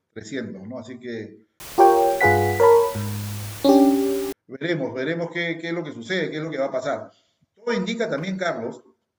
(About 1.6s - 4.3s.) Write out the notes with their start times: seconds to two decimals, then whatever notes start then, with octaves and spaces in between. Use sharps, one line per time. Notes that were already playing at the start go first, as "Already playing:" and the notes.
1.78 F4 G4 A#4 C#5 G5
2.21 G2 F4 G#4 B4 F#5 B6
2.60 A#4 C#5 A5 B5
2.95 G#2
3.64 C#4 D4 G4